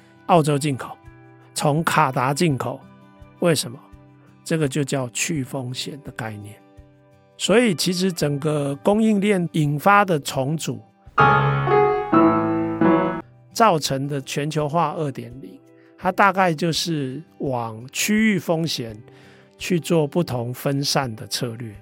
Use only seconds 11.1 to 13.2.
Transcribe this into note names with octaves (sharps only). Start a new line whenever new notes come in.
C#2 A4 G#5 C#6 D#6 F6
F#4 G#4
A2 E3 E6
E3 F#3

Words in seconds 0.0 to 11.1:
澳洲进口，从卡达进口？为什么？这个就叫去风险的概念。所以，其实整个供应链引发的重组